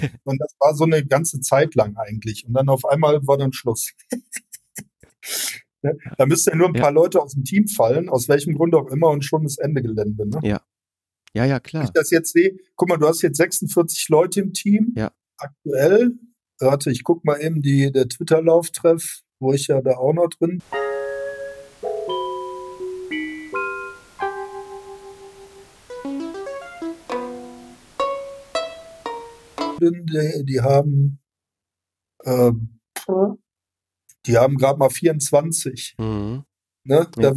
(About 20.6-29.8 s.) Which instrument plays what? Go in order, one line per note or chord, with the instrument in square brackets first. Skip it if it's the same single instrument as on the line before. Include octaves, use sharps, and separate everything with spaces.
[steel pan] G#4 F5 A#5 [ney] C#5
[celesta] G#4 A4 B4 E5 F5 G5
F#4 C5 B5 G7
F#4
D#4 B6 C#7 D7 F#7
G4 B4 C6 F6 D#7
[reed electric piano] G4 G5 G#5 C6
[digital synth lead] B4
C#4
E4
G4
C#5
F5
E4
[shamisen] F3 B3
C#5
E5
A#4
D3 E4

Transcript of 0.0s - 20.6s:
Und das war so eine ganze Zeit lang eigentlich. Und dann auf einmal war dann Schluss. Ne? Da müssten ja nur ein ja. paar Leute aus dem Team fallen, aus welchem Grund auch immer, und schon ist Ende Gelände. Ne? Ja. Ja, ja, klar. Wenn ich das jetzt sehe, guck mal, du hast jetzt 46 Leute im Team. Ja. aktuell, warte, ich guck mal eben die, der Twitter-Lauftreff, wo ich ja da auch noch drin